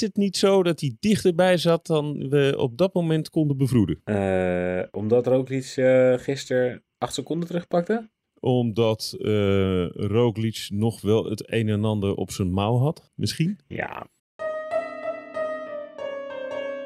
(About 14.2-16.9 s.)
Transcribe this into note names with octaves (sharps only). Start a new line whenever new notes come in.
D#5
E5
E5
D#5
D5
C#5
C5
C#5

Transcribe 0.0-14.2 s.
het niet zo dat hij dichterbij zat dan we op dat moment konden bevroeden? Uh, omdat Roglic uh, gisteren acht seconden terugpakte? Omdat uh, Roglic nog wel het een en ander op zijn mouw had, misschien? Ja,